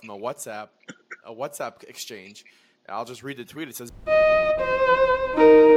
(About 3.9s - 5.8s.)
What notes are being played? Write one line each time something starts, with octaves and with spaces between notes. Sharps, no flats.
D#5
C5
D#4 A#4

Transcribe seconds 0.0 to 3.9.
from a WhatsApp a WhatsApp exchange. I'll just read the tweet. It says